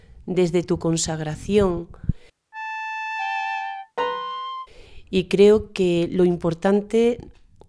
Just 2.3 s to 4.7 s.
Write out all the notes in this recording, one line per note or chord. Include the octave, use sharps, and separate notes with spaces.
A5
G5
B4 A#5 C6